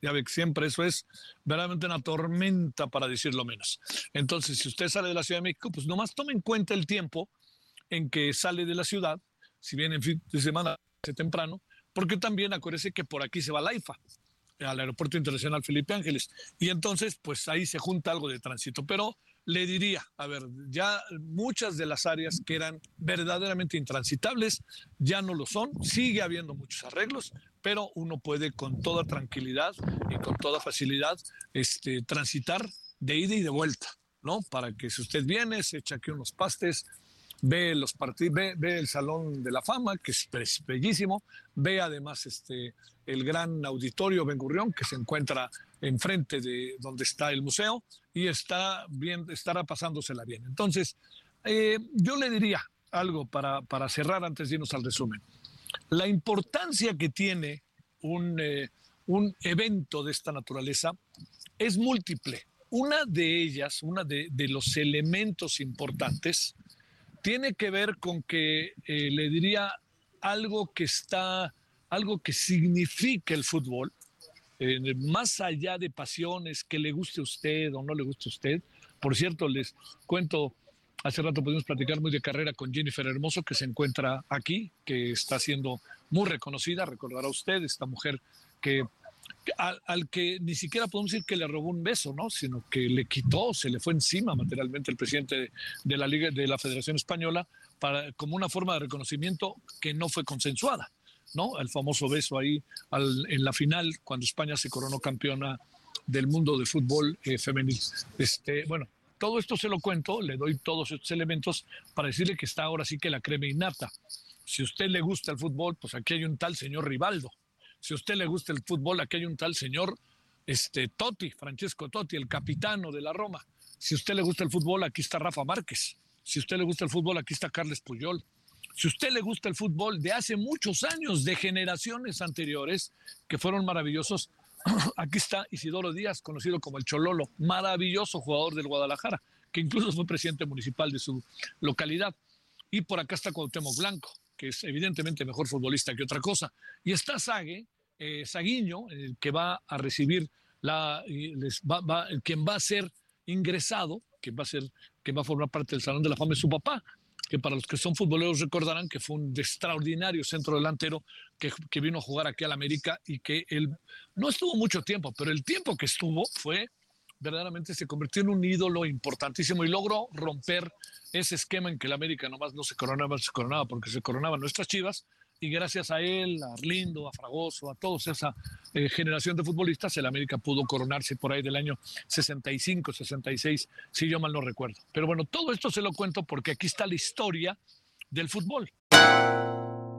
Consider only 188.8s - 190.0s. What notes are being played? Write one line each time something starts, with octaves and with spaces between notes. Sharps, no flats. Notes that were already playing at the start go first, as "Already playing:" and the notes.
A#2 C4 E4 F#5